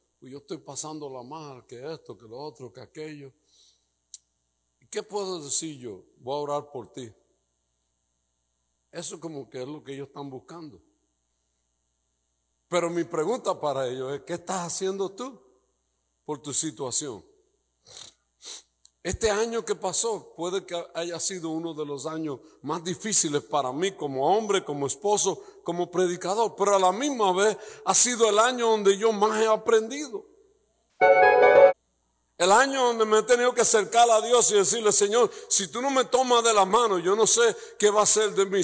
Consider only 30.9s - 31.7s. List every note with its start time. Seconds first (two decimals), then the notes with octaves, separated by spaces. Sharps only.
31.01 A4 C#5 F#5
31.22 G#4 B4 G#5
31.41 B4 D5 F#5
31.55 A4 C#5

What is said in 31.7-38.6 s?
El año donde me he tenido que acercar a Dios y decirle, Señor, si tú no me tomas de la mano, yo no sé qué va a ser de mí.